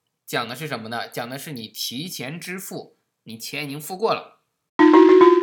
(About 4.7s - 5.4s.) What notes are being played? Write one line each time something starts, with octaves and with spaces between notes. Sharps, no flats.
D#4 F4
E4 F#4
F#4
F4